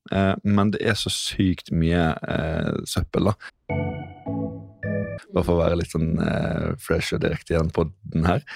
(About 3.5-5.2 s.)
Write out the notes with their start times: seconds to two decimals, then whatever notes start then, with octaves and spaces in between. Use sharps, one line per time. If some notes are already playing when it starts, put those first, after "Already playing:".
3.69 F#2 C#3 E3 A3 D4 F#5
4.26 G#2 E3 A3 C#4
4.83 G#2 E3 G#3 D5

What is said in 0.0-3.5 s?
Eh, men det er så sykt mye eh, søppel, da.